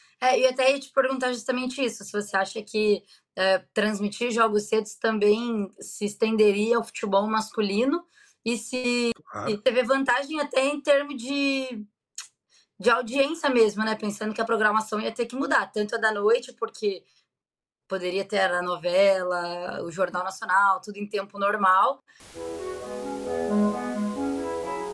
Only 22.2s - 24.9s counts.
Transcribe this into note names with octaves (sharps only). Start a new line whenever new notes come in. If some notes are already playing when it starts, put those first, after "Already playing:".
E2 E4
F#4
B2 G#3 B3
C#4
E2 B3
G#3
B2 G#3 B3
G#3
E2 C#4
E4
C#3 F#3 E4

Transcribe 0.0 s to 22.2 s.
É, e até ia te perguntar justamente isso, se você acha que é, transmitir jogos cedos também se estenderia ao futebol masculino e se claro. e teve vantagem até em termos de, de audiência mesmo, né? Pensando que a programação ia ter que mudar, tanto a da noite, porque poderia ter a novela, o Jornal Nacional, tudo em tempo normal,